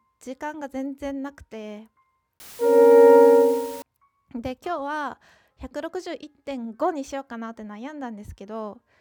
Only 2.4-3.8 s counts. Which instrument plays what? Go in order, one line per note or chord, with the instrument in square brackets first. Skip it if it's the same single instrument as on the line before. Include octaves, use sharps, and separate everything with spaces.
[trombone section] C4 C#4 A#4